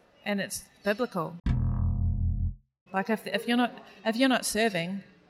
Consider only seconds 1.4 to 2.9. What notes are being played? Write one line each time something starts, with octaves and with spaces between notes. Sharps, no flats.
E1 F2